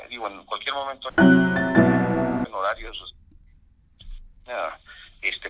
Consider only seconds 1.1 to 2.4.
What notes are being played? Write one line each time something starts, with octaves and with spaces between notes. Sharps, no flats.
C3 F#3 C4 E4 F#6
A6
C2 B2 F#3 C4 E4 A6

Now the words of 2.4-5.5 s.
en horarios, nada, este,